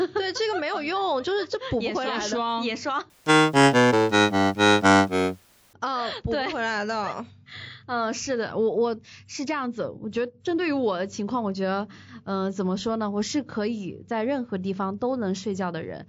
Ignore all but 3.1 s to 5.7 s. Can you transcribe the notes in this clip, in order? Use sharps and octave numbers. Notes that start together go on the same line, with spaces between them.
D#3
C#3
B2
A2
G#2
G2
G#2
G2
F#2